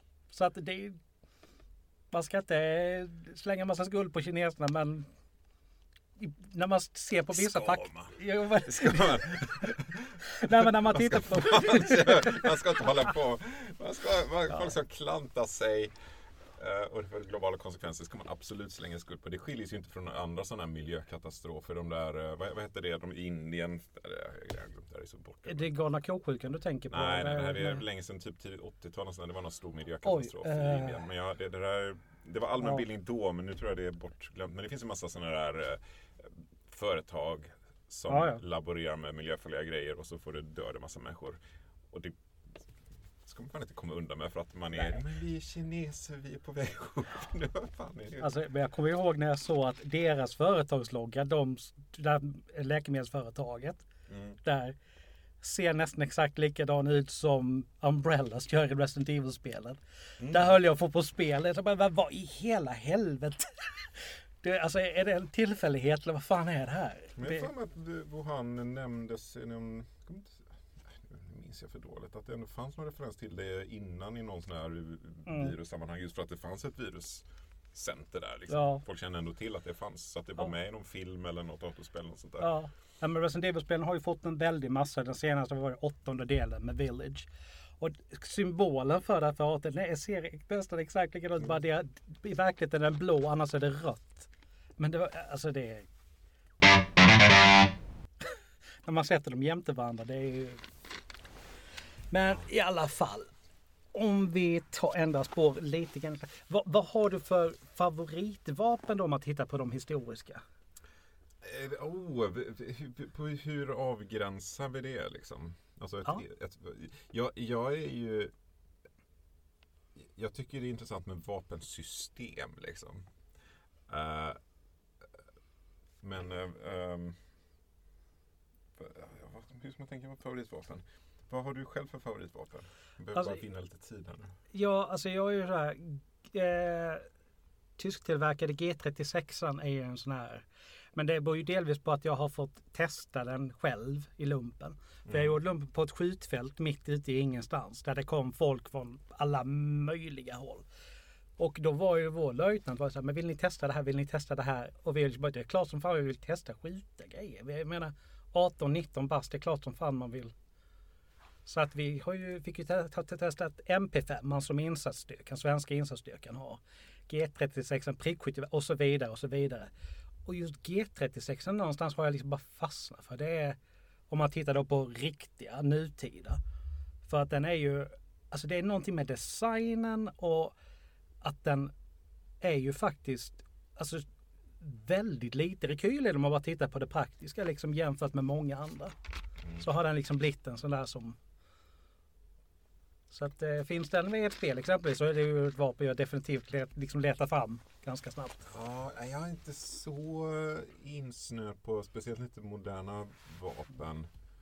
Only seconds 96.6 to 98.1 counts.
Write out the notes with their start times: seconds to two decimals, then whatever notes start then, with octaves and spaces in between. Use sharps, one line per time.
96.63 G2
96.97 F#2
97.08 A2
97.20 G#2
97.30 G2